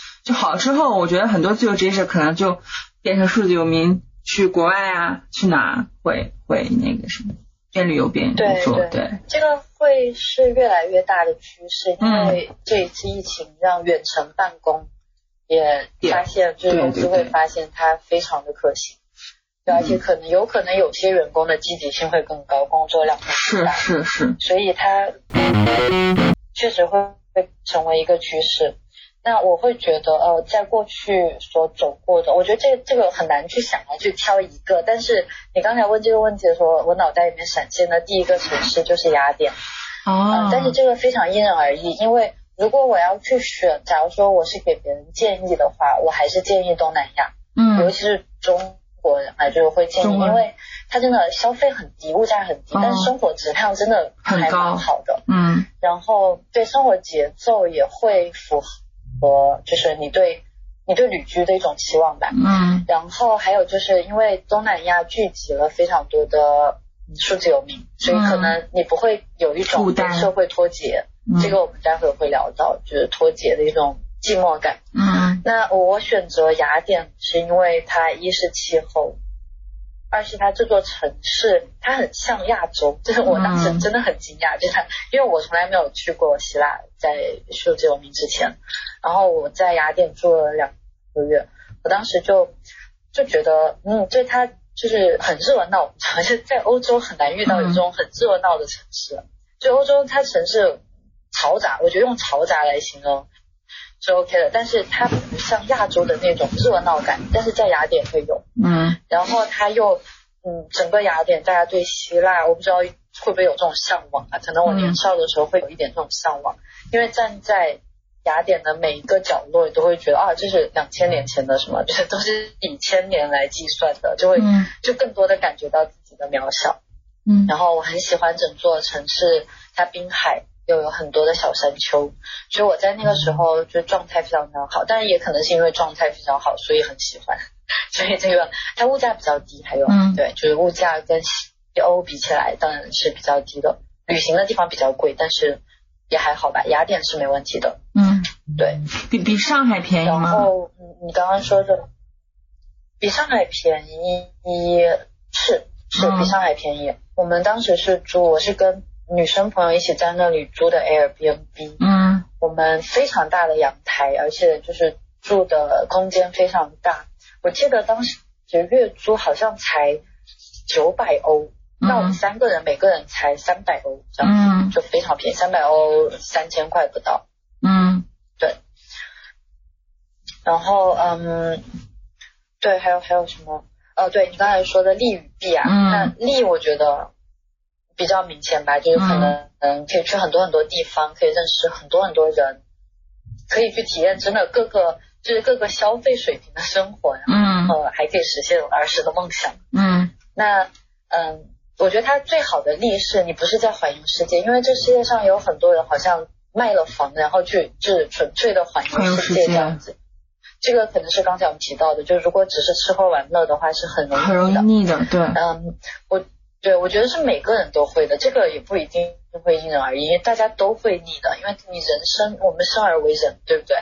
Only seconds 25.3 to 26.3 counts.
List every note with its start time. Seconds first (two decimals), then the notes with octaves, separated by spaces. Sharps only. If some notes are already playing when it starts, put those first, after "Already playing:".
25.35 F2 B3 F4 C#5 G#5
25.53 G#2
25.66 E4 A#4 D5 F5
25.78 F#4 B4
25.91 F#3
26.18 D3 F3 A3 B3 C5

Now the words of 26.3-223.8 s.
确实会会成为一个趋势。那我会觉得，呃，在过去所走过的，我觉得这个这个很难去想啊，去挑一个。但是你刚才问这个问题的时候，我脑袋里面闪现的第一个城市就是雅典，哦，但是这个非常因人而异，因为。如果我要去选，假如说我是给别人建议的话，我还是建议东南亚，嗯，尤其是中国人啊，就是会建议，因为它真的消费很低，物价很低，但是生活质量真的还蛮好的，嗯，然后对生活节奏也会符合，就是你对你对旅居的一种期望吧，嗯，然后还有就是因为东南亚聚集了非常多的数字游民，所以可能你不会有一种跟社会脱节。这个我们待会儿会聊到，就是脱节的一种寂寞感。嗯。那我选择雅典是因为它一是气候，二是它这座城市它很像亚洲， 就是我当时真的很惊讶，就是因为我从来没有去过希腊，在数字游民之前，然后我在雅典住了两个月，我当时就就觉得，嗯，对它就是很热闹，而 且在欧洲很难遇到有这种很热闹的城市，就欧洲它城市。嘈杂，我觉得用嘈杂来形容 是 OK 的，但是它不像亚洲的那种热闹感，但是在雅典会有，嗯，然后它又，嗯，整个雅典大家对希腊，我不知道会不会有这种向往啊？可能我年少的时候会有一点这种向往，因为站在雅典的每一个角落，都会觉得啊，这是两千年前的什么，就是都是以千年来计算的，就会就更多的感觉到自己的渺小，嗯，然后我很喜欢整座城市，它滨海。又有很多的小山丘，所以我在那个时候就状态非常非常好，但是也可能是因为状态非常好，所以很喜欢。所以这个它物价比较低，还有嗯对，就是物价跟西欧比起来当然是比较低的。旅行的地方比较贵，但是也还好吧。雅典是没问题的。嗯，对比比上海便宜吗？然后你刚刚说的比上海便宜是是比上海便宜。我们当时是住，我是跟。女生朋友一起在那里租的 Airbnb，嗯，我们非常大的阳台，而且就是住的空间非常大。我记得当时月租好像才九百欧，那我们三个人每个人才三百欧，这样子就非常便宜，三百欧三千块不到。嗯，对。然后嗯，对，还有还有什么？哦，对你刚才说的利与弊啊，那利我觉得。比较明显吧，就是可能嗯，可以去很多很多地方，可以认识很多很多人，可以去体验真的各个就是各个消费水平的生活，嗯，呃，还可以实现儿时的梦想，嗯，那嗯，我觉得它最好的利是你不是在环游世界，因为这世界上有很多人好像卖了房，然后去就是纯粹的环游世界这样子，这个可能是刚才我们提到的，就如果只是吃喝玩乐的话，是很容易很容易腻的，对，嗯，我。对，我觉得是每个人都会的，这个也不一定会因人而异，大家都会腻的，因为你人生，我们生而为人，对不对？